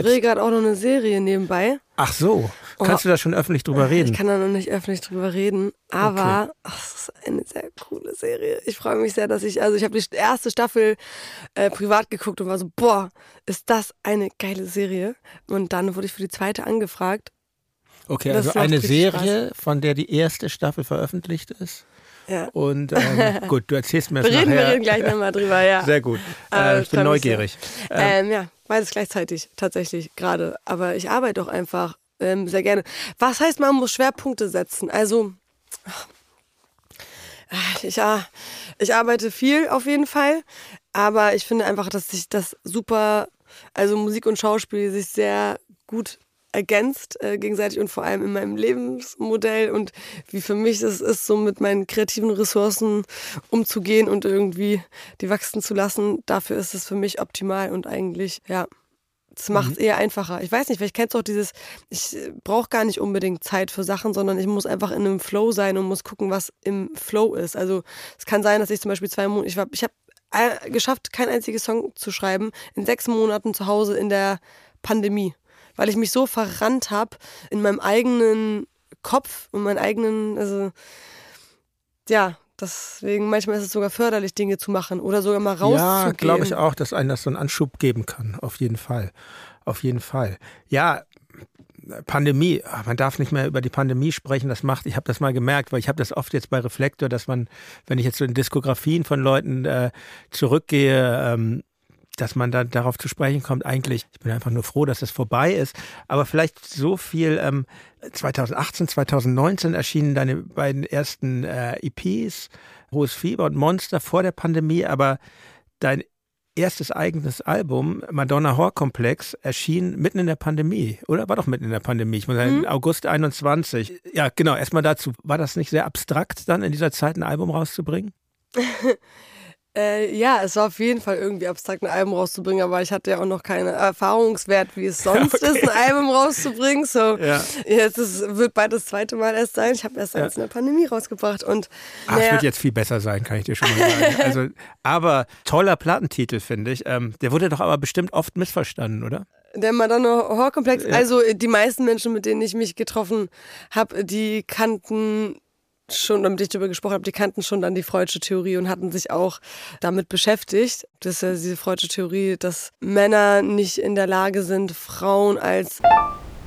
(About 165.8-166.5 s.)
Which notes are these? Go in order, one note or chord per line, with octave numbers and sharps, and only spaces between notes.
F5
A5
D6